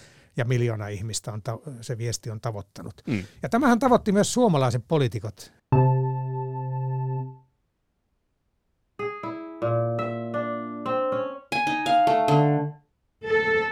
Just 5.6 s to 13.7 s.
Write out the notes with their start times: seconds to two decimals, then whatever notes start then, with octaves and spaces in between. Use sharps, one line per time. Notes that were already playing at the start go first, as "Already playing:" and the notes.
5.72 C3 A5
8.99 G#4
9.23 E4
9.62 A#2
9.99 E5
10.34 D4
10.86 C4
11.12 C#4
11.52 G#5
11.67 D#4
11.86 F5
12.07 A3
12.28 D3
13.25 A4